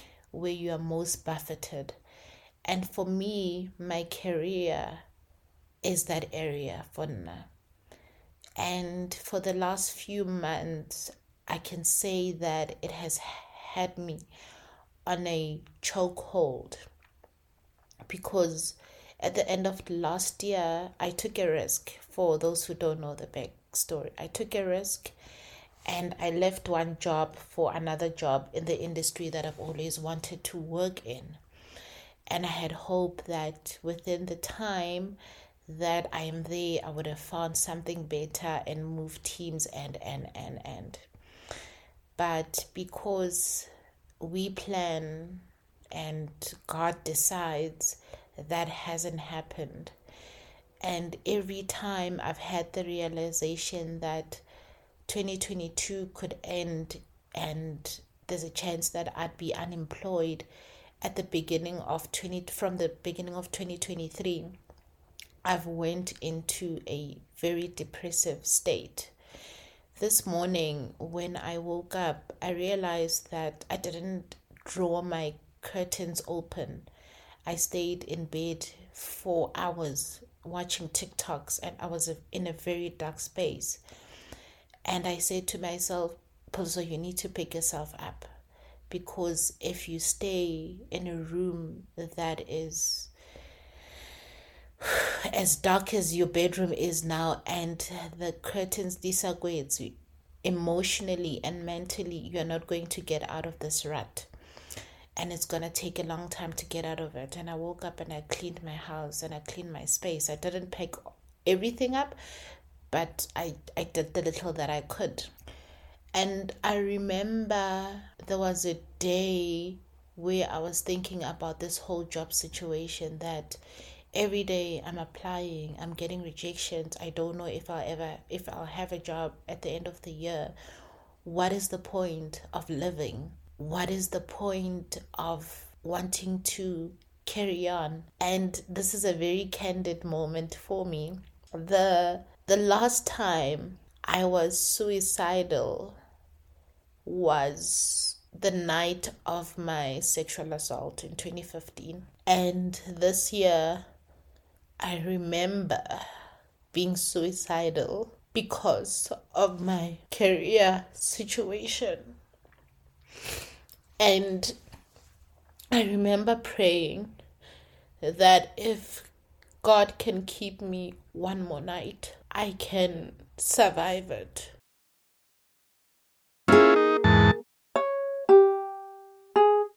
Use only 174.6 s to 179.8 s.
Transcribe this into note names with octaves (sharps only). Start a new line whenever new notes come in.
A#3 C#4 E4 F4 G#4
D#4
E2 G#2 A5
C#5
G4
G#4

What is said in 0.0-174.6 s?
where you are most buffeted. And for me, my career is that area for now. And for the last few months, I can say that it has had me on a chokehold because at the end of last year, I took a risk. For those who don't know the backstory, I took a risk and I left one job for another job in the industry that I've always wanted to work in. And I had hope that within the time that I am there, I would have found something better and moved teams and, and, and, and. But because we plan and God decides, that hasn't happened. And every time I've had the realization that 2022 could end and there's a chance that I'd be unemployed at the beginning of 20 from the beginning of 2023 I've went into a very depressive state this morning when I woke up I realized that I didn't draw my curtains open I stayed in bed for hours watching TikToks and I was in a very dark space and I said to myself, Pulso, you need to pick yourself up. Because if you stay in a room that is as dark as your bedroom is now and the curtains disagree emotionally and mentally you're not going to get out of this rut and it's going to take a long time to get out of it and i woke up and i cleaned my house and i cleaned my space i didn't pick everything up but I, I did the little that I could. And I remember there was a day where I was thinking about this whole job situation that every day I'm applying, I'm getting rejections. I don't know if I'll ever if I'll have a job at the end of the year. What is the point of living? What is the point of wanting to carry on? And this is a very candid moment for me. The the last time I was suicidal was the night of my sexual assault in 2015. And this year, I remember being suicidal because of my career situation. And I remember praying that if God can keep me one more night, I can survive it.